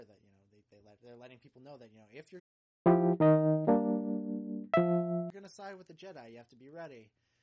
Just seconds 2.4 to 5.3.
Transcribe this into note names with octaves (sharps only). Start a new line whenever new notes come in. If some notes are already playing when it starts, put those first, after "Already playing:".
F3 E4 G4
D#3 D#4 D#5
G3 A#3 D4
F3 E5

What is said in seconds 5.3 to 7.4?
going to side with the Jedi, you have to be ready